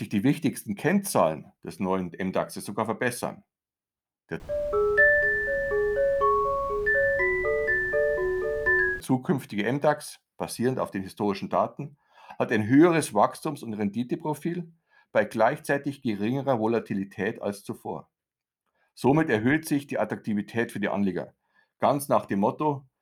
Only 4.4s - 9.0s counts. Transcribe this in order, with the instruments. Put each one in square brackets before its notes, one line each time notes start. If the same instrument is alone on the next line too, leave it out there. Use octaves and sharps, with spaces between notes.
[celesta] D5
G#4 E6
D5 A6
G#4 A6
C#5
G#4
C#5
G#4 C#6
C#5
G#4
A6
C#5
A6
F#4 B6
A4 D5
F#4 A6
A4 D5
F#4
A4 D5
F#4 A6
G#6